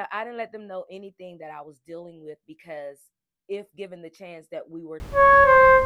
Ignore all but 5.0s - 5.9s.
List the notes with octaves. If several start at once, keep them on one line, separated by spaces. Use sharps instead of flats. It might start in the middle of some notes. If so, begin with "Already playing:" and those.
C#5
C5